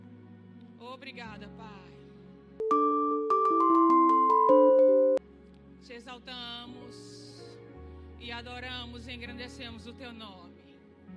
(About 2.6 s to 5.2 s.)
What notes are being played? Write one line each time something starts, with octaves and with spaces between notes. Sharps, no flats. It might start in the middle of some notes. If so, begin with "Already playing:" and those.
Already playing: A4
D4 D6
A4
A4
G4 D6
D6
E4
C6
E4
C6
C4 C6
A4 C6
A4 B5
D4 C5
D4
C5
G4